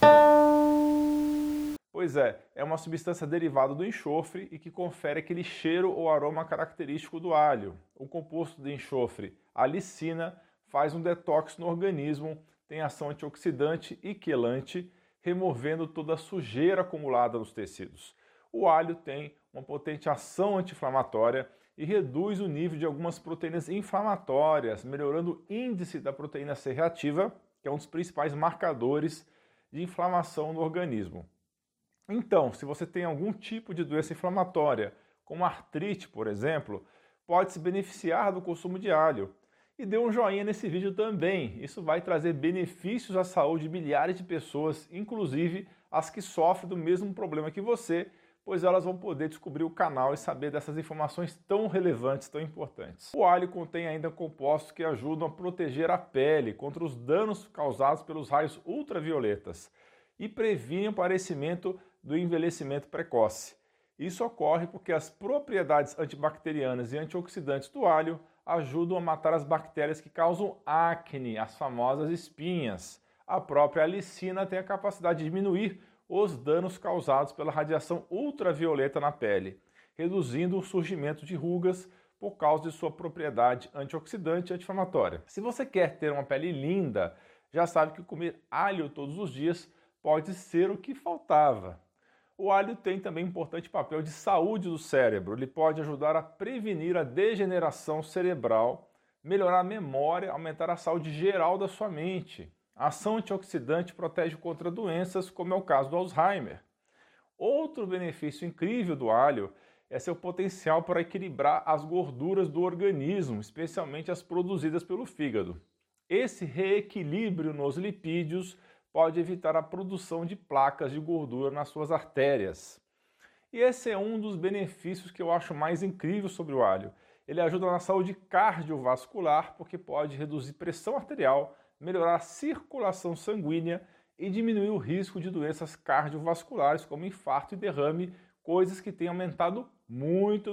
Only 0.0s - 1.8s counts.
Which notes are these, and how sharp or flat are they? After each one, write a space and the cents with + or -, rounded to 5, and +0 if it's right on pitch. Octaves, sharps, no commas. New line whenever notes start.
D4 +25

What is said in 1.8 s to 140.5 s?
Pois é, é uma substância derivada do enxofre e que confere aquele cheiro ou aroma característico do alho. O composto de enxofre, alicina, faz um detox no organismo, tem ação antioxidante e quelante, removendo toda a sujeira acumulada nos tecidos. O alho tem uma potente ação anti-inflamatória e reduz o nível de algumas proteínas inflamatórias, melhorando o índice da proteína C reativa, que é um dos principais marcadores de inflamação no organismo. Então, se você tem algum tipo de doença inflamatória, como artrite, por exemplo, pode se beneficiar do consumo de alho. E dê um joinha nesse vídeo também. Isso vai trazer benefícios à saúde de milhares de pessoas, inclusive as que sofrem do mesmo problema que você pois elas vão poder descobrir o canal e saber dessas informações tão relevantes, tão importantes. O alho contém ainda compostos que ajudam a proteger a pele contra os danos causados pelos raios ultravioletas e previnem o aparecimento do envelhecimento precoce. Isso ocorre porque as propriedades antibacterianas e antioxidantes do alho ajudam a matar as bactérias que causam acne, as famosas espinhas. A própria alicina tem a capacidade de diminuir os danos causados pela radiação ultravioleta na pele, reduzindo o surgimento de rugas por causa de sua propriedade antioxidante e anti-inflamatória. Se você quer ter uma pele linda, já sabe que comer alho todos os dias pode ser o que faltava. O alho tem também importante papel de saúde do cérebro. Ele pode ajudar a prevenir a degeneração cerebral, melhorar a memória, aumentar a saúde geral da sua mente. A ação antioxidante protege contra doenças, como é o caso do Alzheimer. Outro benefício incrível do alho é seu potencial para equilibrar as gorduras do organismo, especialmente as produzidas pelo fígado. Esse reequilíbrio nos lipídios pode evitar a produção de placas de gordura nas suas artérias. E esse é um dos benefícios que eu acho mais incrível sobre o alho. Ele ajuda na saúde cardiovascular porque pode reduzir pressão arterial, melhorar a circulação sanguínea e diminuir o risco de doenças cardiovasculares como infarto e derrame, coisas que têm aumentado muito